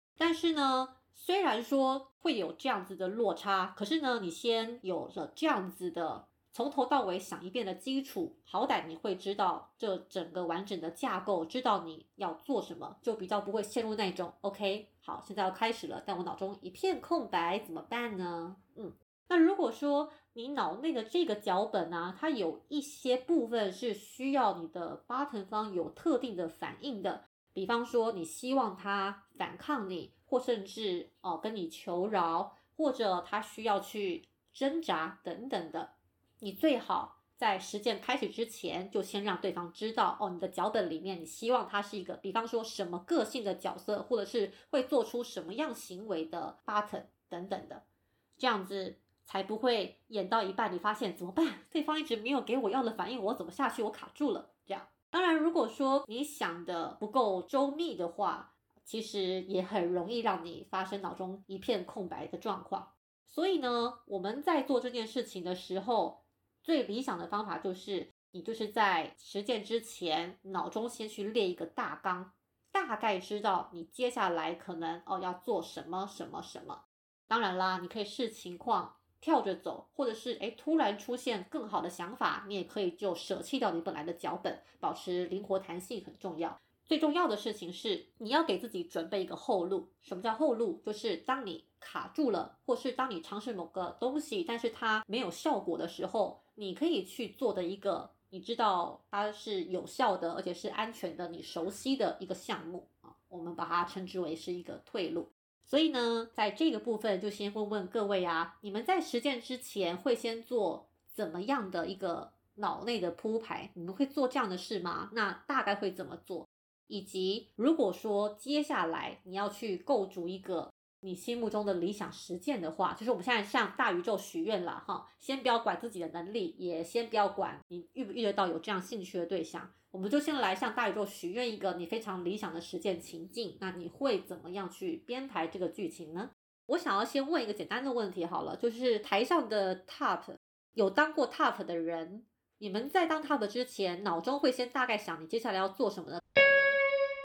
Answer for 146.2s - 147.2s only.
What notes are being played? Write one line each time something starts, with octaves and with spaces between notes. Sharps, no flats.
C#5